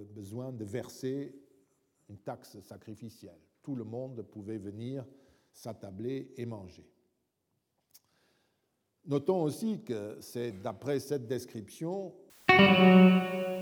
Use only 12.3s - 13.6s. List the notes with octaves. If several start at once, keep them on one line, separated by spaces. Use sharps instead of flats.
F#4
G3
F#3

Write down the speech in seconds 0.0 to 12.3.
besoin de verser une taxe sacrificielle. Tout le monde pouvait venir s'attabler et manger. Notons aussi que c'est d'après cette description,